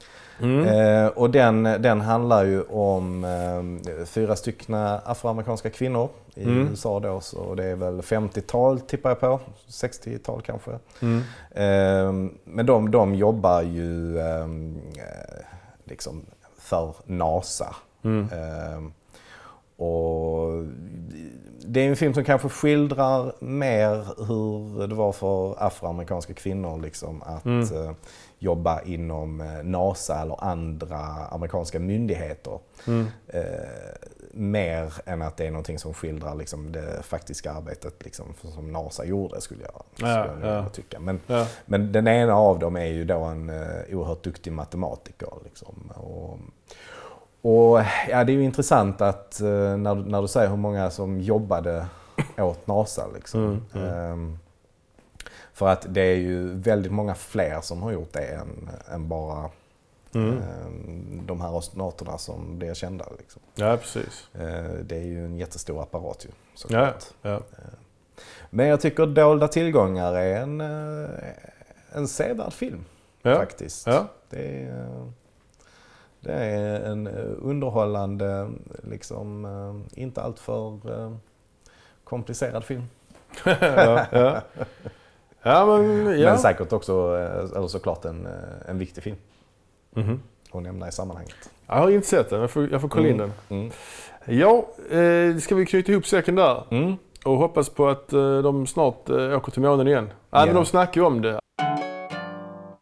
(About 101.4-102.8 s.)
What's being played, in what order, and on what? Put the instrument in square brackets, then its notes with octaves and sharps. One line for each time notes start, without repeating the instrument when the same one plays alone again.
[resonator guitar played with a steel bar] D3 E3 G#3 [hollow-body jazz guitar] F#5
[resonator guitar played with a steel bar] F#3 C#5
G2 F3 D5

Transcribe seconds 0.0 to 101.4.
Mm. Eh, och den, den handlar ju om eh, fyra stycken afroamerikanska kvinnor i Mm. USA då. Så det är väl 50-tal tippar jag på, 60-tal kanske. Mm. Eh, men de, de jobbar ju eh, eh, liksom för NASA. Mm. Eh, och det är en film som kanske skildrar mer hur det var för afroamerikanska kvinnor liksom, att Mm. Eh, jobba inom eh, NASA eller andra amerikanska myndigheter. Mm. Eh, mer än att det är någonting som skildrar liksom, det faktiska arbetet liksom, som NASA gjorde skulle jag, skulle Ja, jag ja. tycka. Men, Ja. men den ena av dem är ju då en uh, oerhört duktig matematiker. Liksom. Och, och ja, det är ju intressant att eh, när, du- när du säger hur många som jobbade åt NASA. Liksom. Mm, Ehm, för att det är ju väldigt många fler som har gjort det än, än bara Mm. ehm, de här astronauterna som blir kända. Liksom. ja, precis. Eh, det är ju en jättestor apparat ju, Ja, såklart. ja. Men jag tycker Dolda tillgångar är en, eh, en sevärd film Ja. faktiskt. Ja. Det, är, eh, det är en eh, underhållande, liksom, eh, inte alltför eh, komplicerad film. ja, ja. men ja. Men säkert också, eh, eller såklart en, eh, en viktig film Mhm. att nämna i sammanhanget. Jag har inte sett den, jag får, jag får kolla in den. Mm. Ja, eh, ska vi knyta ihop säcken där Mm. och hoppas på att eh, de snart eh, åker till månen igen. Men Ja. de snackar ju om det.